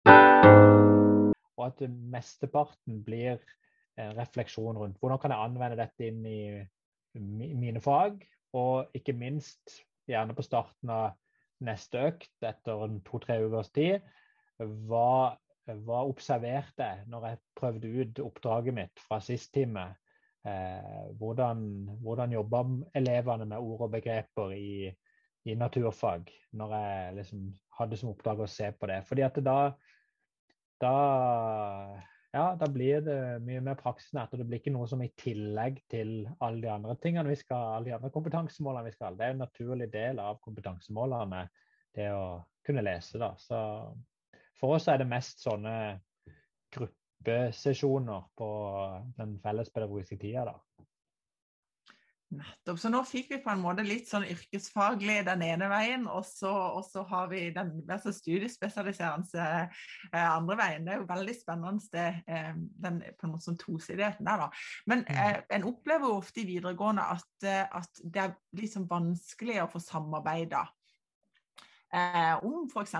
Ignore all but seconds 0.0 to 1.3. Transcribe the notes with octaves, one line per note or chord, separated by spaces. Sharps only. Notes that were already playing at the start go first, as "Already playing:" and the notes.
B3 D4 G4 A4
G#2